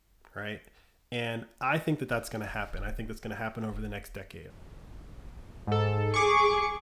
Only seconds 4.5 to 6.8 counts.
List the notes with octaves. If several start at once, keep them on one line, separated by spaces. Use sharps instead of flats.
G#2 A4
G#4 C#6 D6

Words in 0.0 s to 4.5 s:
right? And I think that that's going to happen. I think that's going to happen over the next decade.